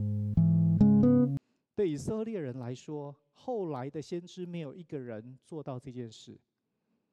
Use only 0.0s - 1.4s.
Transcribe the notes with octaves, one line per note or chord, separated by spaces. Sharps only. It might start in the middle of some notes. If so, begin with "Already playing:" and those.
Already playing: G#2
G#2 E3
C#3 G#3
B3